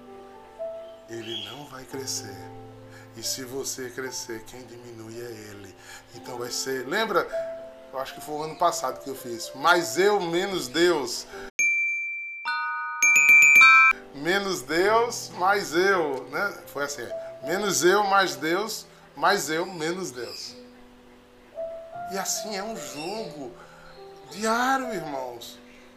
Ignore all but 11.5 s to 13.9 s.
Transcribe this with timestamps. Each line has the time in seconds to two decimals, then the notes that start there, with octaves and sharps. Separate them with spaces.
11.59 D7
12.45 A#5 D#6 F#6
13.03 D7
13.16 D#7
13.29 D7
13.42 D#7
13.56 D7
13.61 C6 E6 G6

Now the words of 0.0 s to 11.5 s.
ele não vai crescer. E se você crescer, quem diminui é ele. Então vai ser. Lembra? Eu acho que foi o ano passado que eu fiz. Mais eu, menos Deus.